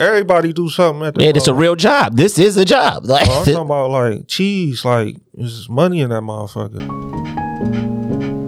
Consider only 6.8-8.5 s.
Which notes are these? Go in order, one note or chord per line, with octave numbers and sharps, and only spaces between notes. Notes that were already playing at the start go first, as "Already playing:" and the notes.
Already playing: C#3 G#3
C#6
D#3 A#3 A#5
G#5
A#2 G#3
C#3 G#3